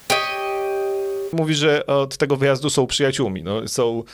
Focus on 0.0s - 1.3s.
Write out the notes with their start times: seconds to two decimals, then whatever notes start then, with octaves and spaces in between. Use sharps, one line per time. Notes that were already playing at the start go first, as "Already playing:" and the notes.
0.10 G4 C#5 D#5